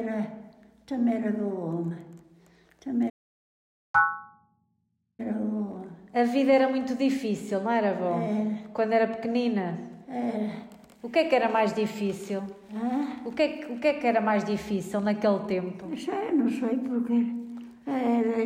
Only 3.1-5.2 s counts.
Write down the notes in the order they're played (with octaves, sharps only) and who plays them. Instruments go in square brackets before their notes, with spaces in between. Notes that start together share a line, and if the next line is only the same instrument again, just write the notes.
[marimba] G#5 A#5 C#6 E6 F#6